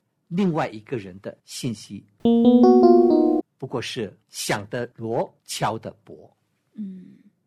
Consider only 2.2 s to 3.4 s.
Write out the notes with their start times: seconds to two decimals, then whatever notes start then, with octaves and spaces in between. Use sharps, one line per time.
2.25 A#3
2.45 B3
2.63 F#4
2.83 F4
3.10 D#4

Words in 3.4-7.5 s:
不过是响的锣，敲的钹。嗯，